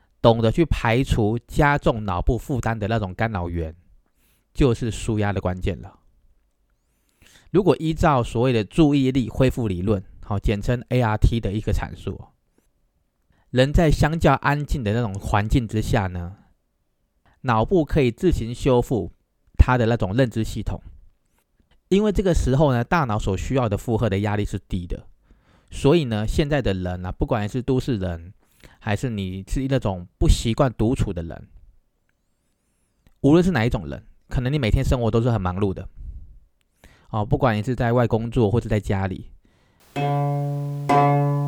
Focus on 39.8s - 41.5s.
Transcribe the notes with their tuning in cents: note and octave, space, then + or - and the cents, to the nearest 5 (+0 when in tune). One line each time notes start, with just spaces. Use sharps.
D3 -45
D3 -45